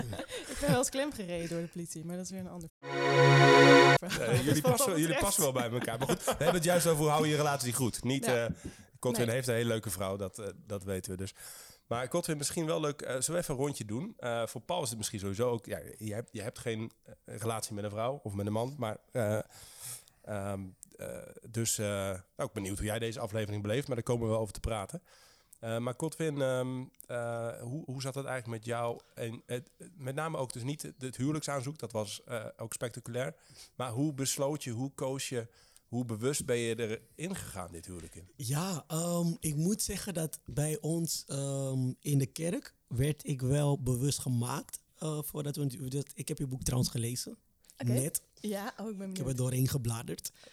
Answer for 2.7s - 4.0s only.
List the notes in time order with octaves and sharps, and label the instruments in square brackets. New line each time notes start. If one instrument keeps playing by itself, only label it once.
[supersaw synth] C#3 F4 B4 A#6 C#7